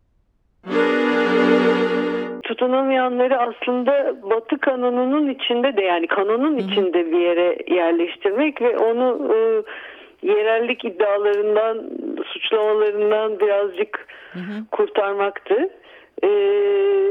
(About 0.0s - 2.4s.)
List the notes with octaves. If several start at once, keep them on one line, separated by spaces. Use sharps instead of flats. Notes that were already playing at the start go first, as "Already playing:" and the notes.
F#3 B3 D4 G#4 A#4